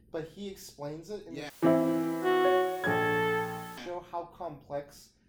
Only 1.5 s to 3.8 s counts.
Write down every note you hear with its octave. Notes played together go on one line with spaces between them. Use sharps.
E3 C4 E4
F#4
C#5
A#1 A4 G#6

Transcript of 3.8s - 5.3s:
the show how complex